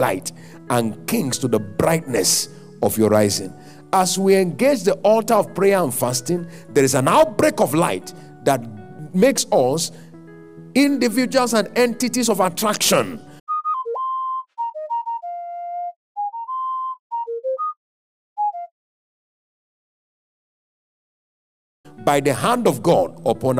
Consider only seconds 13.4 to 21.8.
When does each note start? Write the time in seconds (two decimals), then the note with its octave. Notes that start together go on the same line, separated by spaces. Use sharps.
13.48 D#6
13.64 D#6
13.74 C6
13.85 A#4
13.95 C6
14.58 A#5
14.74 D#5
14.90 A#5
15.06 A#5
15.22 F5
16.16 G#5
16.33 A#5
16.48 C6
17.12 A#5
17.27 A#4
17.43 C5
17.58 D#6
18.37 G#5
18.53 F5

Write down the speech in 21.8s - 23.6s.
by the hand of God upon